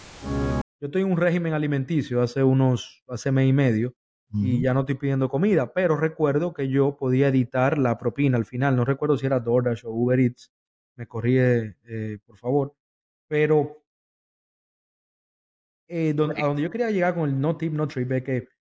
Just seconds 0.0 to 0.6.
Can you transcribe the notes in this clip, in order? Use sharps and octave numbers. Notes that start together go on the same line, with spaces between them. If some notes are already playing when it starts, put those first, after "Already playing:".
C#2 B2 G#3 C#4